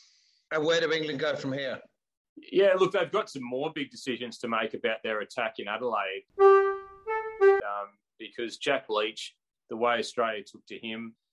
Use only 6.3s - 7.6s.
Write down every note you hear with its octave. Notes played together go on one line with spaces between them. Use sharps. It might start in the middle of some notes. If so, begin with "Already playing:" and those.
G4
A4
G4